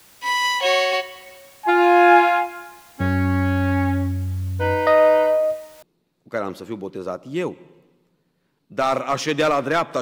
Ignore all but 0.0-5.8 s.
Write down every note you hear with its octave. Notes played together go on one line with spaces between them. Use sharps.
B5
F#4 C#5
F4 G#5
F#2 C#4
D#4 B4
D#5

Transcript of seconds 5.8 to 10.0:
cu care am să fiu botezat eu. Dar a ședea la dreapta